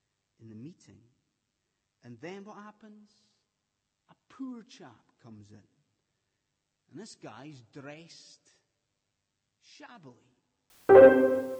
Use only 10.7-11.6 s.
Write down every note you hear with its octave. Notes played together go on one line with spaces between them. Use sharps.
G4
C5
C4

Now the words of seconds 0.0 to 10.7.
in the meeting. And then what happens? A poor chap comes in. And this guy's dressed shabbily.